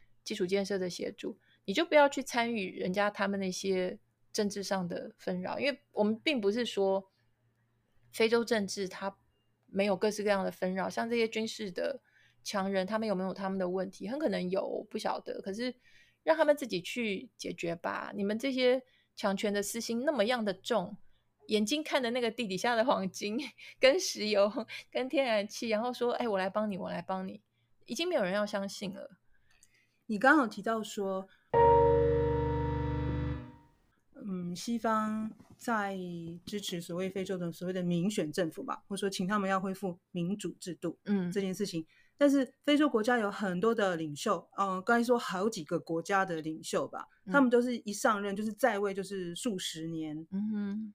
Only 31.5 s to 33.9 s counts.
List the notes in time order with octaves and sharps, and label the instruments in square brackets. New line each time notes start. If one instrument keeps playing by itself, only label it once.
[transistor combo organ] D2 B2 [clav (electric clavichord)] A#4 C#5 [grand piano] A#5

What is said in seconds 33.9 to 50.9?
嗯，西方在支持所谓非洲的所谓的民选政府吧，或者说请他们要恢复民主制度，嗯，这件事情。但是非洲国家有很多的领袖，嗯，刚才说好几个国家的领袖吧，嗯、他们都是一上任就是在位就是数十年，嗯哼。